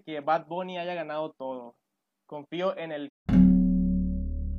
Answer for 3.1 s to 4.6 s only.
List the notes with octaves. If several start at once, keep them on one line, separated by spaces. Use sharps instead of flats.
D1 F#3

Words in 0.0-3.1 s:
que Bad Bunny haya ganado todo. Confío en el